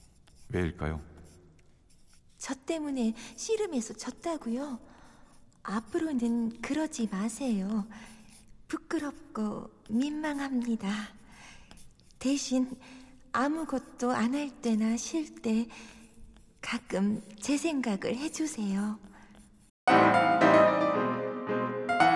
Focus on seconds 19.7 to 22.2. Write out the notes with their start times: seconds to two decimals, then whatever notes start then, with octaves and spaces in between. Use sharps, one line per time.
19.87 A2 E3 G3 C4 D#4 F#5
20.14 F5
20.41 A2 E3 G3 C4 D#4 E5
20.54 D#5
20.67 D5
20.81 D5
20.94 B2 G#3 C4
21.47 B2 G#3 C4
21.89 F5
22.00 E3 F#5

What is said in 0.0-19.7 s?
왜일까요? 저 때문에 씨름에서 졌다고요. 앞으로는 그러지 마세요. 부끄럽고 민망합니다. 대신 아무것도 안 할 때나 쉴 때 가끔 제 생각을 해주세요.